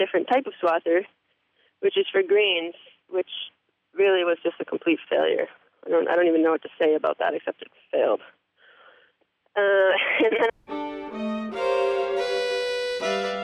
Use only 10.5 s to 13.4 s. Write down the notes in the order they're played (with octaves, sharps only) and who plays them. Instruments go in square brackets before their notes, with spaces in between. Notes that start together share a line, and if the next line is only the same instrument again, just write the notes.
[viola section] D4 G4 A4
A3 D#5
[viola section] G4 C#5 F5 [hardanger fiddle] A#4 C5
[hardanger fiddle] B4
[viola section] G3 E5 F5 [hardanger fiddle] B4 D5